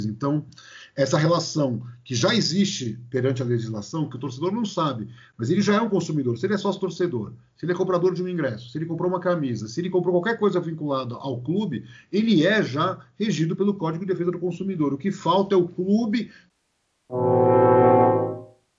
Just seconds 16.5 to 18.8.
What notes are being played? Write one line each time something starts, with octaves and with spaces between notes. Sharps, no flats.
A1 B2 C4